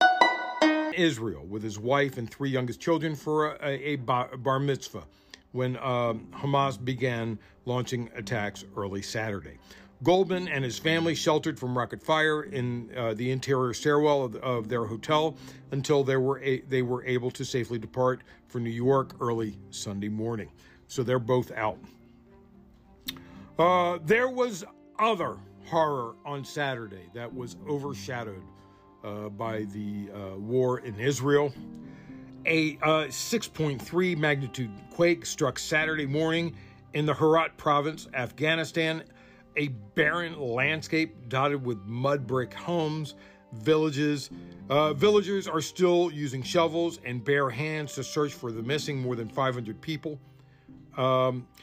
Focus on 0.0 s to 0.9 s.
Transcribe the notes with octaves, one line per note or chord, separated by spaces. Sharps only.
F#5
B5
D#4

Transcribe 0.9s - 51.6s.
Israel with his wife and three youngest children for a, a bar mitzvah when um, Hamas began launching attacks early Saturday. Goldman and his family sheltered from rocket fire in uh, the interior stairwell of, of, their hotel until they were a- they were able to safely depart for New York early Sunday morning. So they're both out. Uh, there was other horror on Saturday that was overshadowed uh, by the uh, war in Israel. A uh, 6.3 magnitude quake struck Saturday morning in the Herat province, Afghanistan. A barren landscape dotted with mud brick homes, villages. Uh, villagers are still using shovels and bare hands to search for the missing more than 500 people. Um,